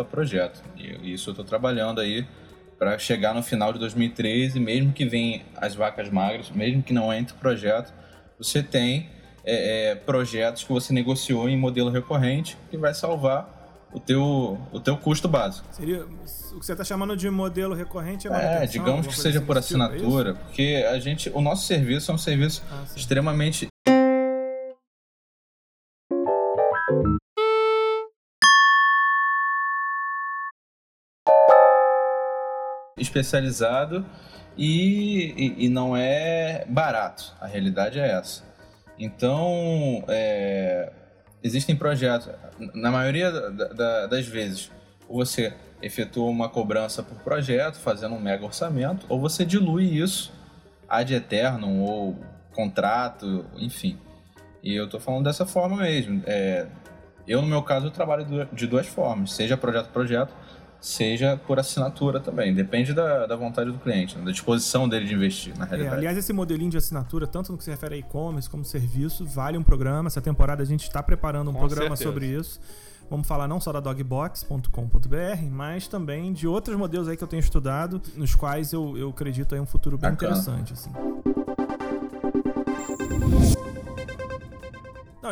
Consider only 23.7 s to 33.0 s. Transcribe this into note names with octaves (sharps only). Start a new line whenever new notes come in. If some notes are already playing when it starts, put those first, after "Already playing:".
C4
C#4 F4 C#5
G4 B4 D5 E5 G#5 A5
A4 B4 D5 D#5 G5 G#5
B5 E6 G6 G#6
D3 C4 F#4 A4 B4 C5
D2 G#2 D#3 G#3 D#4 E6
A4
C#6 A6
C#5 D#5 F#5 A5
C5 G5 G#5 D#6 E6 A6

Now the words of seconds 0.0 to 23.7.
a projeto. E isso eu estou trabalhando aí para chegar no final de 2013, mesmo que venham as vacas magras, mesmo que não entre projeto, você tem é, é, projetos que você negociou em modelo recorrente que vai salvar o teu, o teu custo básico. Seria o que você está chamando de modelo recorrente é É, digamos que seja por tipo, é assinatura, tipo, porque a gente, o nosso serviço é um serviço ah, extremamente